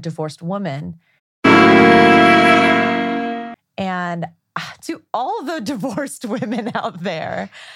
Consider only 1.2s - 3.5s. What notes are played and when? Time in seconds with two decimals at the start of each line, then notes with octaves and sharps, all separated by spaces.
1.45 A2 D#3 F#3 A#3 C#4 E4